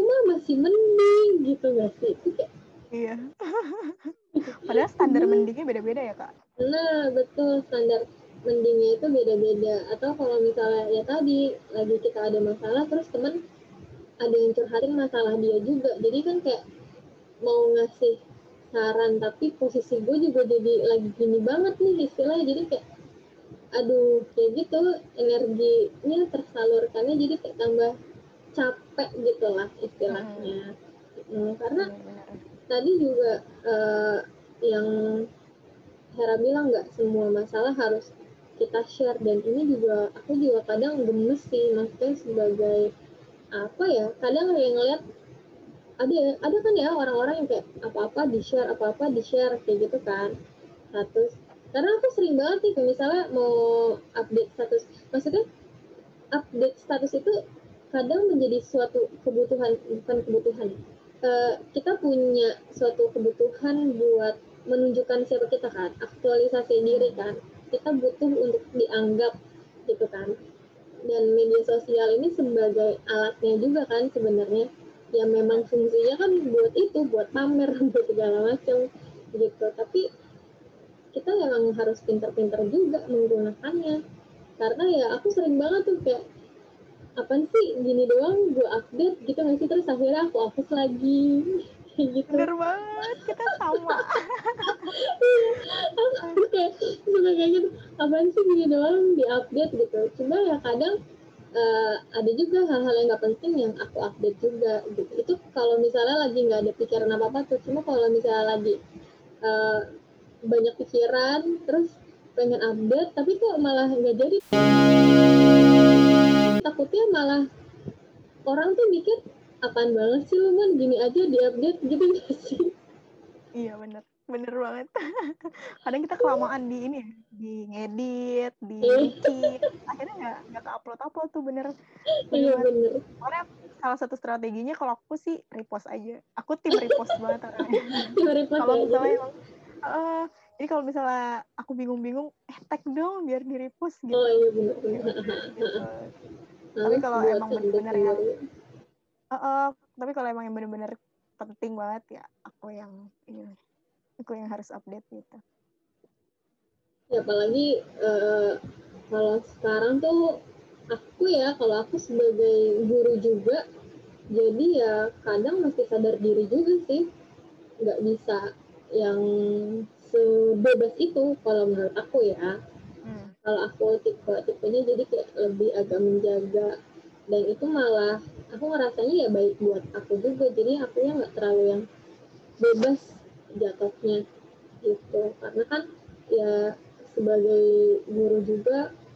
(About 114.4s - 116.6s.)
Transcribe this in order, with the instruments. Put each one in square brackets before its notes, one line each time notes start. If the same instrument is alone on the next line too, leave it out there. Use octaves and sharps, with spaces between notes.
[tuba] C#2 [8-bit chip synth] G#3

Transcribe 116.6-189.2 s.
takutnya malah orang tuh mikir apaan banget sih lu man? Gini aja di update gitu gak sih? Iya bener. Bener banget. Kadang kita kelamaan di ini ya, di ngedit di bikin. Akhirnya nggak nggak ke upload upload tuh bener. Bener, iya bener. Soalnya salah satu strateginya kalau aku sih repost aja. Aku tim repost banget orangnya. Tim repost kalau ya, misalnya emang uh, jadi kalau misalnya aku bingung-bingung eh tag dong biar di repost gitu, oh iya gitu. Tapi Males kalau emang yang- sendiri. Uh, uh, tapi kalau emang yang bener-bener penting banget ya aku yang ini aku yang harus update gitu. Ya apalagi eh, kalau sekarang tuh aku ya kalau aku sebagai guru juga jadi ya kadang mesti sadar diri juga sih. Nggak bisa yang sebebas itu kalau menurut aku ya. Hmm. kalau aku tipe tipenya jadi kayak lebih agak menjaga. Dan itu malah aku ngerasanya ya baik buat aku juga. Jadi aku ya nggak terlalu yang bebas jatuhnya gitu. Karena kan ya sebagai guru juga